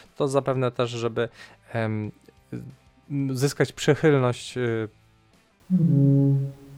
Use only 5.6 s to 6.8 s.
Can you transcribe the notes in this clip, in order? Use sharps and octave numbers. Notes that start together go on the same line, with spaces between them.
F#3
E3
C#3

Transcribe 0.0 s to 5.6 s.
to zapewne też, żeby zyskać przychylność y,